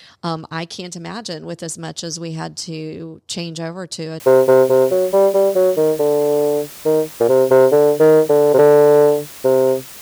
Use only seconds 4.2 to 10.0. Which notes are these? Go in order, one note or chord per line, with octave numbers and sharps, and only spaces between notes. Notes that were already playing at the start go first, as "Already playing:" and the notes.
C3
C3
C3
F#3
G3
G3
F#3
D#3
D3
D#3
A#2
C3
C3
D3
D#3
D3
C3
D3
C3